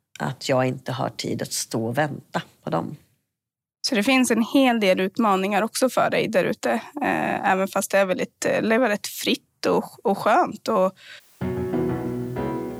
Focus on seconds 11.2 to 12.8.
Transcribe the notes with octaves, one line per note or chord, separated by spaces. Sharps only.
F#2 B2 F#3
F#2 F#3
E2 E3 F#3 B3 E4
B1 B2
B2
C#2 C#3 F#3 B3 E4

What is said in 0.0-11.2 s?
att jag inte har tid att stå och vänta på dem. Så det finns en hel del utmaningar också för dig där ute. Eh, även fast det är väldigt, eh, lever rätt fritt och, och skönt och,